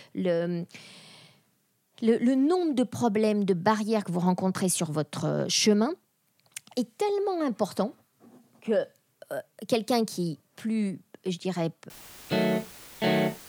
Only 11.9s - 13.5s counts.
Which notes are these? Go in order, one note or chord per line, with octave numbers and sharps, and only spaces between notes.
D#3 F#3 A3
D#3 F#3 A3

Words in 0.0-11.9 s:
le, le, nombre de problèmes, de barrières que vous rencontrez sur votre chemin est tellement important que euh, quelqu'un qui plus je dirais